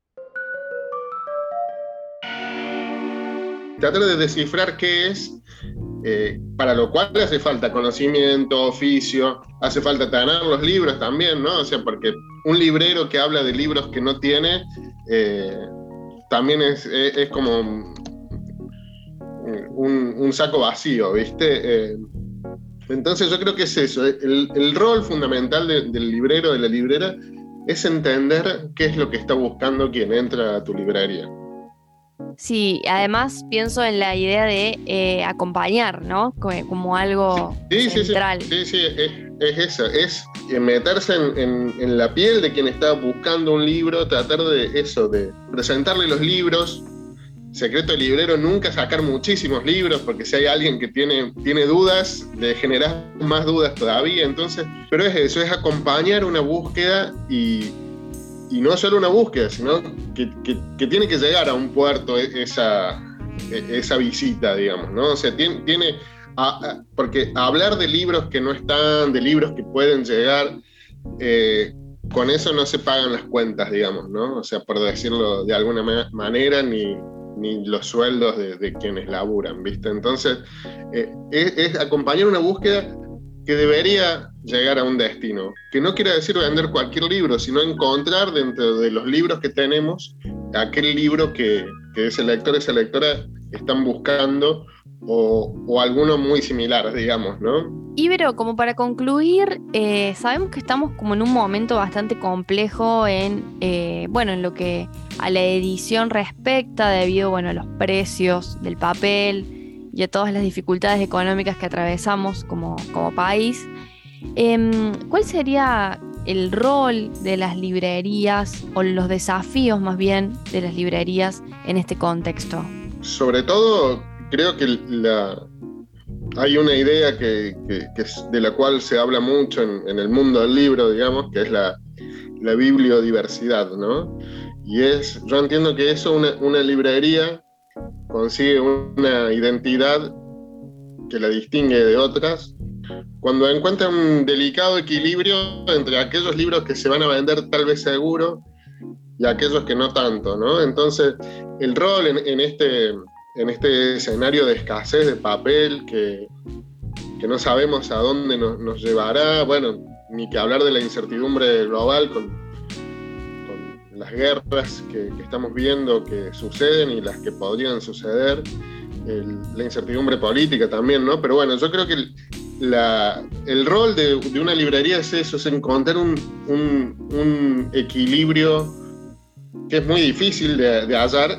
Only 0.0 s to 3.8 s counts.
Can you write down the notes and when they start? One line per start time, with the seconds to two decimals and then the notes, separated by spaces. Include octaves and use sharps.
0.17 C5
0.36 F#6
0.54 C#5
0.71 B4
0.92 D6
1.12 E6
1.27 D5
1.51 F5
1.69 D5
2.24 A#3 D4 F#4 F#5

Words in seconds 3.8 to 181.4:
tratar de descifrar qué es, eh, para lo cual hace falta conocimiento, oficio, hace falta tener los libros también, ¿no? O sea, porque un librero que habla de libros que no tiene, eh, también es, como un, saco vacío, ¿viste? Eh, entonces yo creo que es eso, el, rol fundamental del librero, de la librera, es entender qué es lo que está buscando quien entra a tu librería. Sí, además pienso en la idea de eh, acompañar, ¿no? Como, algo central. Sí, sí, es, es, eso, es meterse en, en, la piel de quien está buscando un libro, tratar de eso, de presentarle los libros, secreto del librero nunca sacar muchísimos libros, porque si hay alguien que tiene, tiene dudas, le generas más dudas todavía. Entonces, pero es eso, es acompañar una búsqueda y, no solo una búsqueda, sino que, tiene que llegar a un puerto e, esa, e, esa visita, digamos, ¿no? O sea, tiene, tiene porque hablar de libros que no están, de libros que pueden llegar, eh, con eso no se pagan las cuentas, digamos, ¿no? O sea, por decirlo de alguna manera, ni, ni los sueldos de, quienes laburan, ¿viste? Entonces, eh, es, acompañar una búsqueda que debería llegar a un destino, que no quiere decir vender cualquier libro, sino encontrar dentro de los libros que tenemos aquel libro que, ese lector, esa lectora están buscando o, o alguno muy similar, digamos, ¿no? Ibero, como para concluir, eh, sabemos que estamos como en un momento bastante complejo en, eh, bueno, en lo que a la edición respecta, debido bueno, a los precios del papel y a todas las dificultades económicas que atravesamos como, como país. Em, ¿Cuál sería el rol de las librerías o los desafíos más bien de las librerías en este contexto? Sobre todo, creo que la, hay una idea que, de la cual se habla mucho en, el mundo del libro, digamos, que es la, bibliodiversidad, ¿no? Y es, yo entiendo que eso, una, librería consigue una identidad que la distingue de otras cuando encuentra un delicado equilibrio entre aquellos libros que se van a vender tal vez seguro y aquellos que no tanto, ¿no? Entonces, el rol en este en este escenario de escasez de papel que, que no sabemos a dónde nos, llevará, bueno, ni que hablar de la incertidumbre global con, las guerras que, estamos viendo que suceden y las que podrían suceder, la incertidumbre política también, ¿no? Pero bueno, yo creo que el, la, el rol de, de, una librería es eso, es encontrar un, un, un equilibrio que es muy difícil de, de hallar